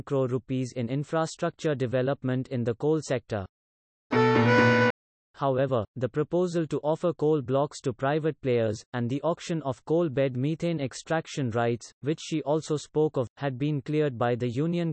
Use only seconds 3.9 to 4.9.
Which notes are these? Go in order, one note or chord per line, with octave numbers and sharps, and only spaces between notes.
B2 A4
A#2
B4
A#2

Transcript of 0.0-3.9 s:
crore rupees in infrastructure development in the coal sector.